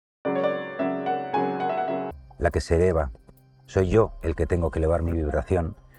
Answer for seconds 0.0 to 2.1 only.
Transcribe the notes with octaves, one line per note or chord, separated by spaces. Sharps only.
C#2 C#3 F#3 D5
C#5
D5
C#2 C#3 F#3 E5
F#5
C#2 C#3 F#3 G#5
F#5
E5
F#5
C#3 F#3 E5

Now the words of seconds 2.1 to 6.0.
la que se eleva soy yo el que tengo que elevar mi vibración